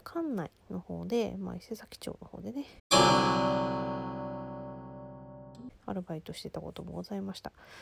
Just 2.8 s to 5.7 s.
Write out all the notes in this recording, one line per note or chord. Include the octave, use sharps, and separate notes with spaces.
C2 D3 F#3 G#5 D6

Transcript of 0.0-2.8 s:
館内の方で、まあ、伊勢崎町の方でね